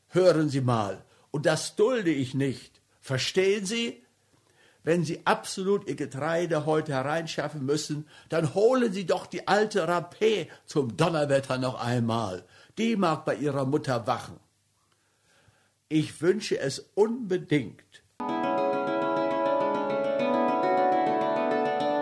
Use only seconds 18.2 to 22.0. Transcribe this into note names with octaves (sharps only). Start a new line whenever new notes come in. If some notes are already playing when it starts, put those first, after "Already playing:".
Already playing: G#3 B3 D4
E4
C#4
G#4
C#4
E4
C#4
E4
C#4
D4
G#3
C#4
A3
D4
B3
E4
C#4
F#4
D4
E4
A3
D4
B3
A4
D4
D4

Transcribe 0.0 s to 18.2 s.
hören Sie mal, und das dulde ich nicht. Verstehen Sie? Wenn Sie absolut Ihr Getreide heute hereinschaffen müssen, dann holen Sie doch die alte Rapé zum Donnerwetter noch einmal. Die mag bei Ihrer Mutter wachen. Ich wünsche es unbedingt,